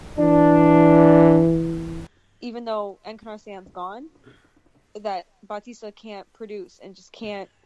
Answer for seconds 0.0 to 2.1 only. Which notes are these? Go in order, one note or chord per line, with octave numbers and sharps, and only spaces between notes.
E3 D4